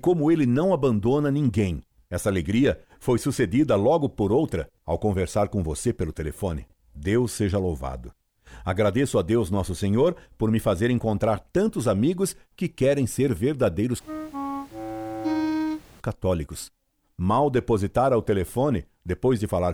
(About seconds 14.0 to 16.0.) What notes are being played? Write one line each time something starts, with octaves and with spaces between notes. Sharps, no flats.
D#4
C#4
A2
D#4